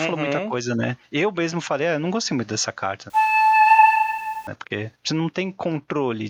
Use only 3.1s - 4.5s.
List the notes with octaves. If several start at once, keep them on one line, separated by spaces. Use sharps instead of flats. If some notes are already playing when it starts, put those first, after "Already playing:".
A5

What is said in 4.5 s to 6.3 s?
né? Porque você não tem controle